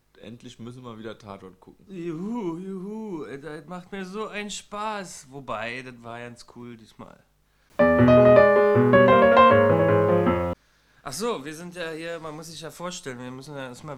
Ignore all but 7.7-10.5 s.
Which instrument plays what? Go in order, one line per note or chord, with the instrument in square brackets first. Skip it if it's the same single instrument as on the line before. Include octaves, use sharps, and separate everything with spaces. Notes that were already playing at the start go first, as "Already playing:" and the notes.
[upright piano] E2 [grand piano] D5
[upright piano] B2
[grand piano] D#5
[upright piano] G#3
[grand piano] D#5
[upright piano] G#3 [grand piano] D5
[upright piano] G#3
B2
[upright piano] G3 [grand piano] C#5
[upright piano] A#3 [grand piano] C5
[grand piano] C#5
[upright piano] A#3
[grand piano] C5
[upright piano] G#2 [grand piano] C#5
[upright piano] E3
[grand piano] C#5
[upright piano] G#2
F3
F2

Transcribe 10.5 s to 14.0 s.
Ach so, wir sind ja hier, man muss sich ja vorstellen, wir müssen ja erstmal